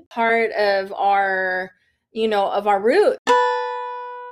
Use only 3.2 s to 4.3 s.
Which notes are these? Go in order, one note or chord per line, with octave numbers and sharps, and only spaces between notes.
B4 A5